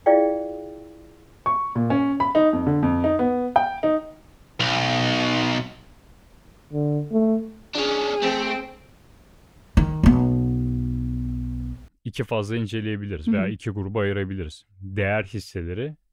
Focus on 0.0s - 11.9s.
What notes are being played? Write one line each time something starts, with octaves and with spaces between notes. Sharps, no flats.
E4 F4 G#4 D5 F5 G5
C#6
A#2
C#4
B5
D#4
F2
D3
F2
D#4
B3
G5
D#4
B1
D3
A3
C#4 D4 G#4
A3 C4
D#3
B1 B3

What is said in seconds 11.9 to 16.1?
iki fazla inceleyebiliriz veya iki gruba ayırabiliriz. Değer hisseleri